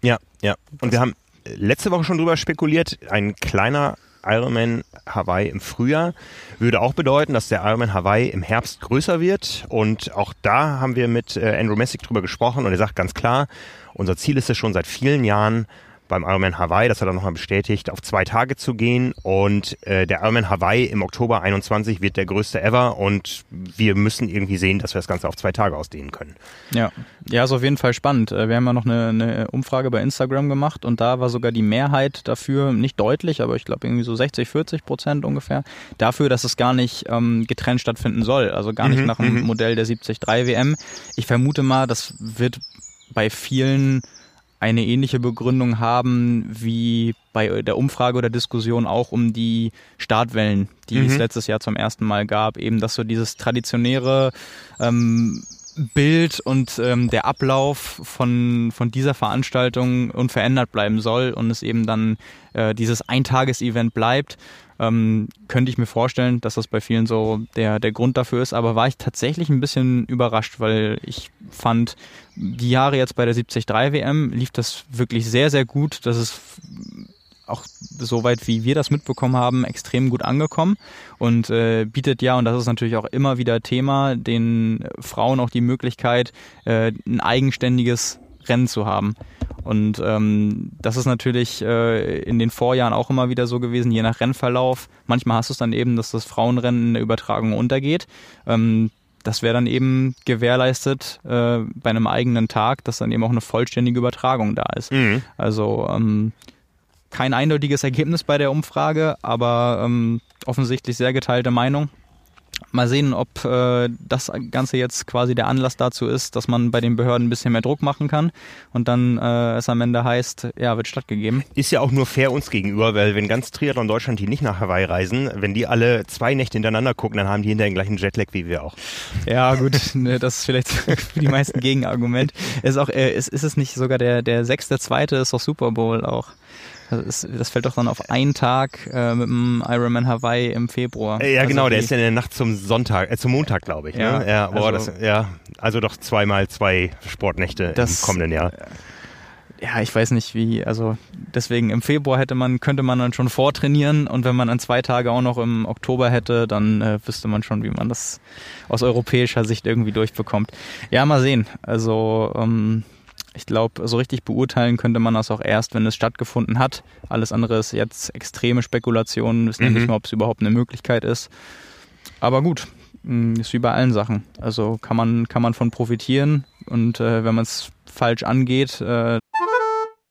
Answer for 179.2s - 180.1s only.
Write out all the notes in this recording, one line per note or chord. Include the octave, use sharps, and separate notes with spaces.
A5
F4
A4
B4
A4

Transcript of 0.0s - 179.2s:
Ja, ja. Und wir haben letzte Woche schon drüber spekuliert, ein kleiner Ironman Hawaii im Frühjahr würde auch bedeuten, dass der Ironman Hawaii im Herbst größer wird. Und auch da haben wir mit äh, Andrew Messick drüber gesprochen und er sagt ganz klar, unser Ziel ist es schon seit vielen Jahren, beim Ironman Hawaii, das hat er nochmal bestätigt, auf zwei Tage zu gehen. Und äh, der Ironman Hawaii im Oktober 21 wird der größte ever und wir müssen irgendwie sehen, dass wir das Ganze auf zwei Tage ausdehnen können. Ja, ja, ist auf jeden Fall spannend. Äh, wir haben ja noch eine, eine Umfrage bei Instagram gemacht und da war sogar die Mehrheit dafür, nicht deutlich, aber ich glaube irgendwie so 60, 40 Prozent ungefähr, dafür, dass es gar nicht ähm, getrennt stattfinden soll. Also gar nicht mhm, nach dem mhm. Modell der 73 WM. Ich vermute mal, das wird bei vielen eine ähnliche Begründung haben wie bei der Umfrage oder Diskussion auch um die Startwellen, die mhm. es letztes Jahr zum ersten Mal gab. Eben, dass so dieses traditionäre ähm, Bild und ähm, der Ablauf von, von dieser Veranstaltung unverändert bleiben soll und es eben dann äh, dieses Eintages-Event bleibt ähm, könnte ich mir vorstellen, dass das bei vielen so der, der Grund dafür ist. Aber war ich tatsächlich ein bisschen überrascht, weil ich fand, die Jahre jetzt bei der 73 WM lief das wirklich sehr, sehr gut. Das ist auch soweit wie wir das mitbekommen haben, extrem gut angekommen und äh, bietet ja, und das ist natürlich auch immer wieder Thema, den Frauen auch die Möglichkeit, äh, ein eigenständiges Rennen zu haben. Und ähm, das ist natürlich äh, in den Vorjahren auch immer wieder so gewesen, je nach Rennverlauf. Manchmal hast du es dann eben, dass das Frauenrennen in der Übertragung untergeht. Ähm, das wäre dann eben gewährleistet äh, bei einem eigenen Tag, dass dann eben auch eine vollständige Übertragung da ist. Mhm. Also ähm, kein eindeutiges Ergebnis bei der Umfrage, aber ähm, offensichtlich sehr geteilte Meinung. Mal sehen, ob äh, das Ganze jetzt quasi der Anlass dazu ist, dass man bei den Behörden ein bisschen mehr Druck machen kann und dann äh, es am Ende heißt, ja, wird stattgegeben. Ist ja auch nur fair uns gegenüber, weil wenn ganz Triathlon Deutschland, die nicht nach Hawaii reisen, wenn die alle zwei Nächte hintereinander gucken, dann haben die hinterher den gleichen Jetlag wie wir auch. Ja, gut, ne, das ist vielleicht für die meisten Gegenargument. Ist auch, äh, ist, ist es nicht sogar der, der sechste, zweite ist doch Super Bowl auch. Das, das, fällt doch dann auf einen Tag äh, mit dem Ironman Hawaii im Februar. Ja, also genau, der ist ja in der Nacht zum Sonntag, äh, zum Montag, glaube ich. Ja, ne? ja, boah, also, das, ja, also doch zweimal zwei Sportnächte das, im kommenden Jahr. Ja, ich weiß nicht wie, also deswegen im Februar hätte man, könnte man dann schon vortrainieren und wenn man dann zwei Tage auch noch im Oktober hätte, dann äh, wüsste man schon, wie man das aus europäischer Sicht irgendwie durchbekommt. Ja, mal sehen. Also ähm, ich glaube, so richtig beurteilen könnte man das auch erst, wenn es stattgefunden hat. Alles andere ist jetzt extreme Spekulationen, wissen mhm. ja nicht mehr, ob es überhaupt eine Möglichkeit ist. Aber gut, mm, ist wie bei allen Sachen. Also kann man, kann man von profitieren und äh, wenn man es falsch angeht, äh,